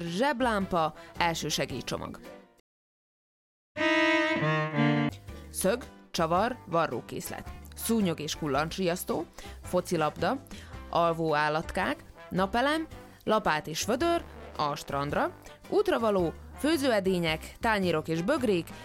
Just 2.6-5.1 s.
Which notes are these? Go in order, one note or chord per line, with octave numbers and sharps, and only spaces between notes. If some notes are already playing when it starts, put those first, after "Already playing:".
D#4 E4
D#3
D3 A#3